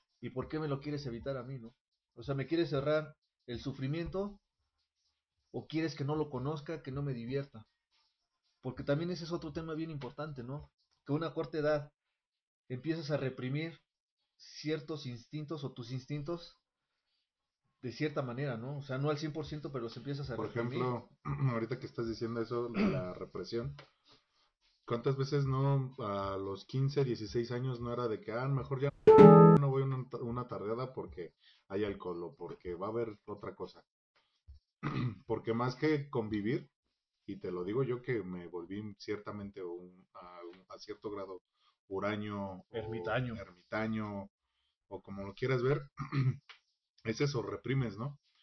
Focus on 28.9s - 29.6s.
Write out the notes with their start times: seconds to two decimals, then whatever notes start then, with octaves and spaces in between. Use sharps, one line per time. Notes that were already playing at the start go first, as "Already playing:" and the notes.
29.07 A4
29.18 E3 G#3 D4 G#4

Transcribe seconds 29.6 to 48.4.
no voy una, una tardeada porque hay alcohol o porque va a haber otra cosa? porque más que convivir, y te lo digo yo que me volví ciertamente un- a, a cierto grado huraño, Ermitaño. o ermitaño, o como lo quieras ver, es eso, reprimes, ¿no?